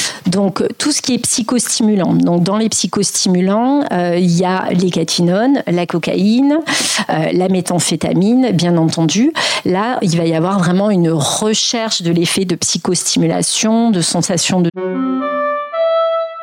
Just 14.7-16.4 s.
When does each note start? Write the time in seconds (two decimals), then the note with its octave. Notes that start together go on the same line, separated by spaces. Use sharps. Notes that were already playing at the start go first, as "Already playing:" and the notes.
14.76 F#3
14.93 C4
15.21 D5
15.73 E5